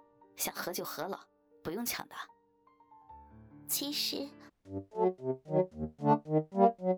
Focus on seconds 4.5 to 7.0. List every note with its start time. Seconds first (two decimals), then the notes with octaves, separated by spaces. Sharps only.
4.68 G2
4.94 F#3 A3
5.21 C3
5.48 D#3 F#3
5.74 D#2
6.01 D3 A3 D4
6.28 D#3
6.54 G3 A#3
6.81 F#3